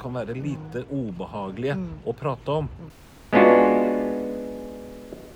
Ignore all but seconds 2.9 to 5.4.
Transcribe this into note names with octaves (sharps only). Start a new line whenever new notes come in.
G#3 B3 C#4 D4 F4 F#4